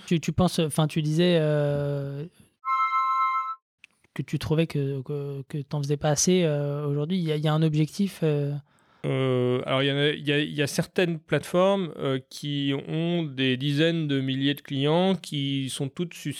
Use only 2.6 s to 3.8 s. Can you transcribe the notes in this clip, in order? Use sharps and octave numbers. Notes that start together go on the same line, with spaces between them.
C6 E6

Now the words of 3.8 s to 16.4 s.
que tu trouvais que, que, que t'en faisais pas assez euh, aujourd'hui. Il y, a- il y a un objectif. euh, Euh, alors, il y, y, y a certaines plateformes euh, qui ont des dizaines de milliers de clients qui sont toutes